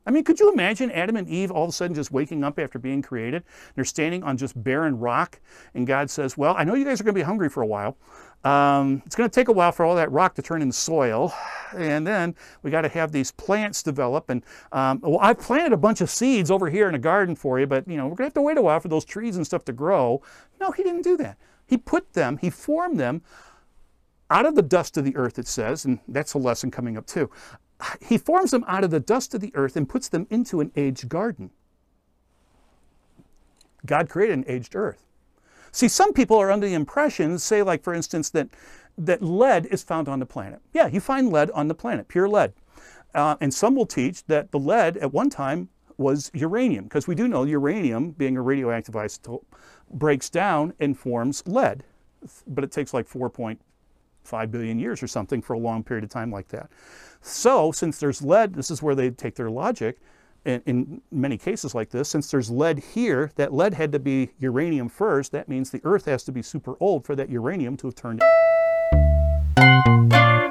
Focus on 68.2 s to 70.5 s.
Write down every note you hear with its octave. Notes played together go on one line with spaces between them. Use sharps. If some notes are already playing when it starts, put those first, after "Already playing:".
E5
D2
C3 F#5 C6
A#2
D4 F4 C#5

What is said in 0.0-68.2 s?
I mean, could you imagine Adam and Eve all of a sudden just waking up after being created? They're standing on just barren rock, and God says, Well, I know you guys are going to be hungry for a while. Um, it's going to take a while for all that rock to turn into soil, and then we got to have these plants develop. And um, well, I've planted a bunch of seeds over here in a garden for you, but you know we're going to have to wait a while for those trees and stuff to grow. No, he didn't do that. He put them, he formed them out of the dust of the earth. It says, and that's a lesson coming up too he forms them out of the dust of the earth and puts them into an aged garden. God created an aged earth. See, some people are under the impression, say, like for instance, that, that lead is found on the planet. Yeah, you find lead on the planet, pure lead. Uh, and some will teach that the lead at one time was uranium, because we do know uranium, being a radioactive isotope, breaks down and forms lead. But it takes like 4.5 billion years or something for a long period of time like that. So, since there's lead, this is where they take their logic. In, in, many cases like this, since there's lead here, that lead had to be uranium first. That means the Earth has to be super old for that uranium to have turned